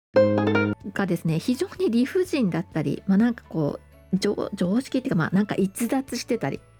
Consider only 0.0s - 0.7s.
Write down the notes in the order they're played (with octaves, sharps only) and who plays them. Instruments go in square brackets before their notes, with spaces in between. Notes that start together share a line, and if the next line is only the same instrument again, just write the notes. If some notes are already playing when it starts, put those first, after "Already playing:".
[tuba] G#2 [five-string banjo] C5
[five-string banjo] G#4
A4
A#4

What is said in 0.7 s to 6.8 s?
がですね非常に理不尽だったり、まあ、なんかこう常識っていうかまあなんか逸脱してたり